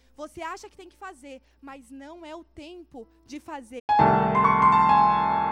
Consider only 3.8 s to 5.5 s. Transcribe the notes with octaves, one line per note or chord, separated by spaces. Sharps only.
G#5
C2 C3 D#3 A3 A5
C6
C#6
C6
A5
G#5